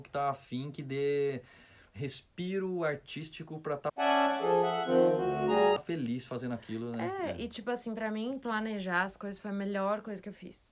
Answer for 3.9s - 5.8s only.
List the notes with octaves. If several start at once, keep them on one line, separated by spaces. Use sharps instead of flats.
C#4 D5 E5 F#5 G#5 A5
F3 G#4 A4
E5 F#5
D#3 F3 C4 F4
D2 F#4
G3 G#4 A#5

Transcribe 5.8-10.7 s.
feliz fazendo aquilo, né? É, e tipo assim, pra mim, planejar as coisas foi a melhor coisa que eu fiz.